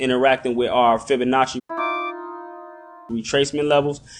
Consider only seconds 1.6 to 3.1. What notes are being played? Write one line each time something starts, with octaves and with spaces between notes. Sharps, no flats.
E4
D#4 F4 D6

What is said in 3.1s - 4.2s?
retracement levels.